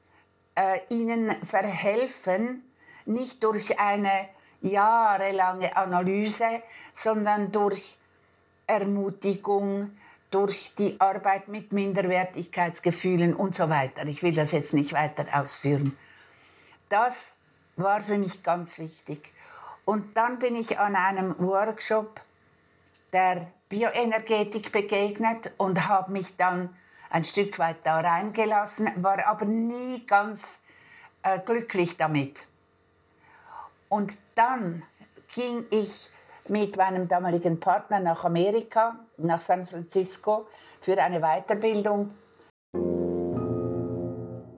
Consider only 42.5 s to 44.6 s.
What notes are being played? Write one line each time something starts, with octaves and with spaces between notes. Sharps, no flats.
F2 G3 A#3 F4
A#1 B2 D#6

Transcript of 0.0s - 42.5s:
äh, ihnen verhelfen, nicht durch eine jahrelange Analyse, sondern durch Ermutigung, durch die Arbeit mit Minderwertigkeitsgefühlen und so weiter. Ich will das jetzt nicht weiter ausführen. Das war für mich ganz wichtig. Und dann bin ich an einem Workshop der Bioenergetik begegnet und habe mich dann ein Stück weit da reingelassen, war aber nie ganz äh, glücklich damit. Und dann ging ich mit meinem damaligen Partner nach Amerika, nach San Francisco, für eine Weiterbildung.